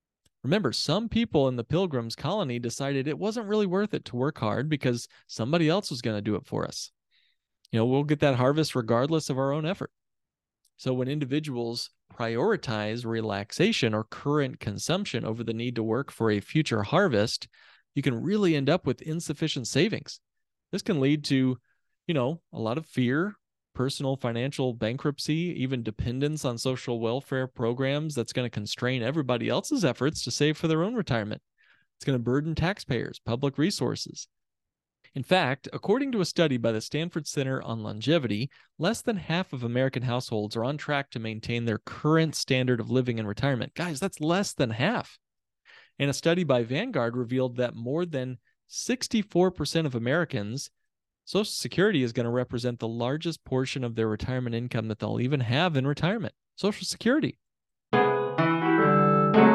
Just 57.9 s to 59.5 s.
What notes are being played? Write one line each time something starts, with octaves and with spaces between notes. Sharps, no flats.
C3 B3 G#4
E3
E4 F#4 G4
D3 G3 A4
F#3 G#3 A3 C4 F#5